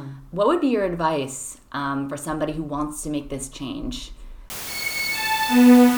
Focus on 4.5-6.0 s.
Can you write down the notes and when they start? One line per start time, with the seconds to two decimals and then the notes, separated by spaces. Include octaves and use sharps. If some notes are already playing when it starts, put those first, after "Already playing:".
4.66 C#7
5.10 A5
5.48 B3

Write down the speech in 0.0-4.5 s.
what would be your advice um, for somebody who wants to make this change?